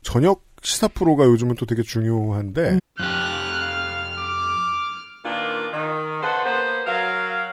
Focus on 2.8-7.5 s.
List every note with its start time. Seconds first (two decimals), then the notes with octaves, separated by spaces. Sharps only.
2.99 F2 G4 F6 F#6
3.61 F5
4.19 D6
5.24 A#2 D#3 A#3 B3 D4 F4
5.72 D#3
6.22 C#3 A4 B4 C5 F#5
6.45 A#3 B3 C5
6.86 F#3 A#4 F5